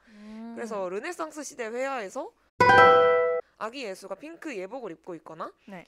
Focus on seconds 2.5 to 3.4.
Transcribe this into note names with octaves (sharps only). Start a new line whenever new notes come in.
B4
G5
E5